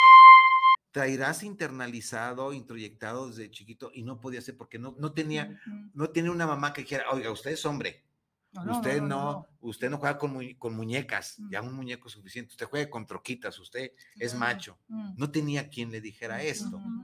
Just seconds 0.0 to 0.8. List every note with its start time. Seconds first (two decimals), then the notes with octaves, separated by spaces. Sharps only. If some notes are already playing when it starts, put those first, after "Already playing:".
Already playing: C6
0.59 C6